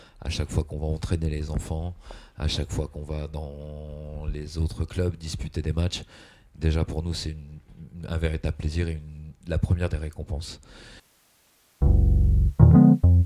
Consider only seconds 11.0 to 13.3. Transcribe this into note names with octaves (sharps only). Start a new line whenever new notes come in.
F#1 C#2
E2 A#2 D#3
D3 F3 G#3 B3
F2